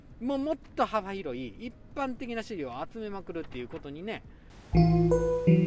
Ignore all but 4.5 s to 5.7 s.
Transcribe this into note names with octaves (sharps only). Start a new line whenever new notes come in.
A1 E3 F4
B4
E3 F#3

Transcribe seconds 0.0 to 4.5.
もうもっと幅広い一般的な資料を集めまくるっていうことにね、